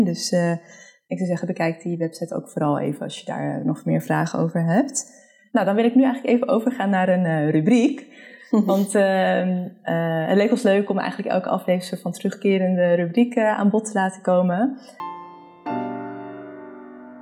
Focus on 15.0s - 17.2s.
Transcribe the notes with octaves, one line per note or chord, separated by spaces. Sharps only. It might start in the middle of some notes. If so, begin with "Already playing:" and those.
Already playing: F3 A5 C6
B1 B2 G3 D4 F5 A5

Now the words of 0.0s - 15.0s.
Dus ik zou zeggen, bekijk die website ook vooral even als je daar eh, nog meer vragen over hebt. Nou, dan wil ik nu eigenlijk even overgaan naar een eh, rubriek. Want ehm, eh, het leek ons leuk om eigenlijk elke aflevering van terugkerende rubriek eh, aan bod te laten komen.